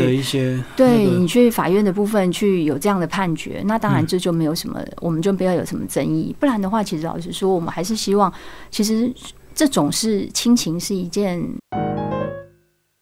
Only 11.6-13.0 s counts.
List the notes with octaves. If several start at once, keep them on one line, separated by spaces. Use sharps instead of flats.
A#1 G#2 D#3 F#5
G#5
C5
C#5